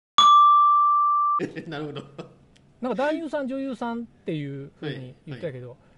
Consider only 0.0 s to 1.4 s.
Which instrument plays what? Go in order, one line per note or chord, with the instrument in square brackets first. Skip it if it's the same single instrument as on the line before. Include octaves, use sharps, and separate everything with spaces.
[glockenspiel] D6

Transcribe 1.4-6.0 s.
なるほど。なんか男優さん女優さんっていうふうに言ってたけど、